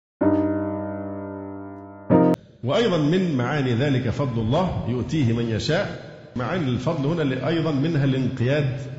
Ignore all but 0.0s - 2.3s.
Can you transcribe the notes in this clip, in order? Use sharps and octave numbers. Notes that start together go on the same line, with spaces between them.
G2 G3 D#4
C3 F3 D#4 A#4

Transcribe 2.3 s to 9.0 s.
وأيضا من معاني ذلك فضل الله يؤتيه من يشاء معاني الفضل هنا أيضا منها الانقياد